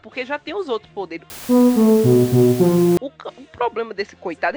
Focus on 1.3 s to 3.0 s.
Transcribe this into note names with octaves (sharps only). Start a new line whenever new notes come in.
B3
A3
B2
B2
F3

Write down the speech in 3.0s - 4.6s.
O, o problema desse coitado